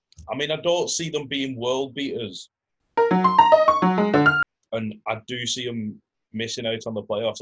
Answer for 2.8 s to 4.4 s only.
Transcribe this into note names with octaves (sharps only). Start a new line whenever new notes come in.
A#4
F#3
C6
A#5
D#5
C#6
F#3
G#3
D3
F6